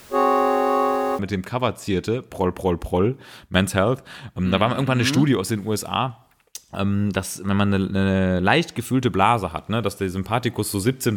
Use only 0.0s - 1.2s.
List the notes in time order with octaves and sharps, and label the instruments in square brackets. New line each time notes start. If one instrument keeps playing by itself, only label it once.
[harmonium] C4 F#4 G#4 C#5